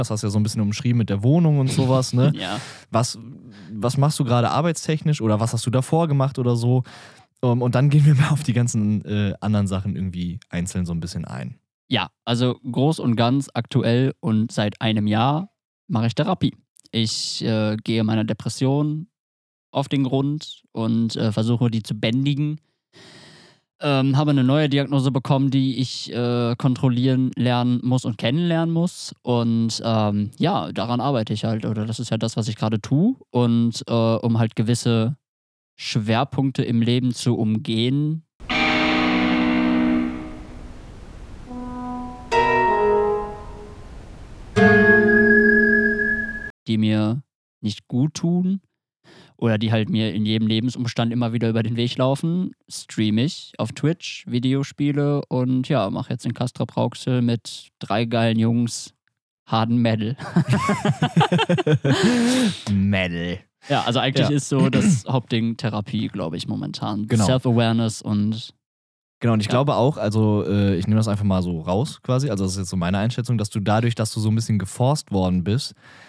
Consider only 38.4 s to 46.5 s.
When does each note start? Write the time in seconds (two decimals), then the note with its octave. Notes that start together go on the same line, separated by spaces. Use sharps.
38.51 B3 D#4 A4 G5
41.48 B3
42.32 B2 A#4 E5 B5
42.68 G#3
44.56 G#3 A3 F4 G#6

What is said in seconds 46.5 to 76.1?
die mir nicht gut tun, oder die halt mir in jedem Lebensumstand immer wieder über den Weg laufen, streame ich auf Twitch Videospiele und ja, mache jetzt in Castro Brauxel mit drei geilen Jungs harten Metal. Metal. Ja, also eigentlich Ja. ist so das Hauptding Therapie, glaube ich, momentan. Genau. Self-Awareness und Genau, und ich Ja. glaube auch, also äh, ich nehme das einfach mal so raus quasi, also das ist jetzt so meine Einschätzung, dass du dadurch, dass du so ein bisschen geforst worden bist,